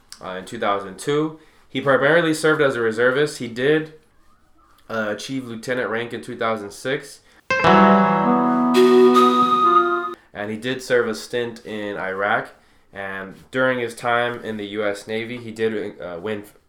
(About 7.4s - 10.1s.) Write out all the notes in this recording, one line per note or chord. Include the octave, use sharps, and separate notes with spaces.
C5
E3 F#3 G3
B3
F#4
D#6
F4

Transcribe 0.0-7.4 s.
uh, in 2002. He primarily served as a reservist. He did uh, achieve lieutenant rank in 2006,